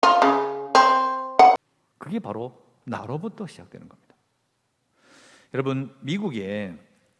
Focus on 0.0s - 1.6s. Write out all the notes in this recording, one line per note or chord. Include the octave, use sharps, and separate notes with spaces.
F4
C#3
C4
F#5